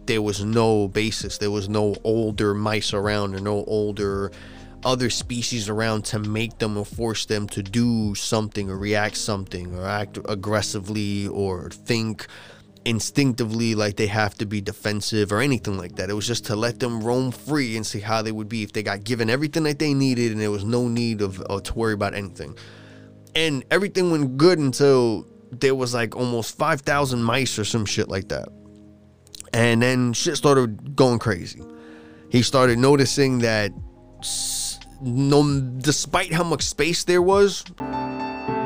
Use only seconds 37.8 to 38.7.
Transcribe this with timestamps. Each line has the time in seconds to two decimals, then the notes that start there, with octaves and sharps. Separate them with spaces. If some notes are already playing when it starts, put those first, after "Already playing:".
Already playing: C2 C3 A3 D4 G5 A5
37.93 A5
38.20 A5
38.48 C3 A3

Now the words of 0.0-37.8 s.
there was no basis. There was no older mice around or no older other species around to make them or force them to do something or react something or act aggressively or think instinctively like they have to be defensive or anything like that. It was just to let them roam free and see how they would be if they got given everything that they needed and there was no need of, of to worry about anything. And everything went good until there was like almost 5,000 mice or some shit like that. And then shit started going crazy. He started noticing that no despite how much space there was,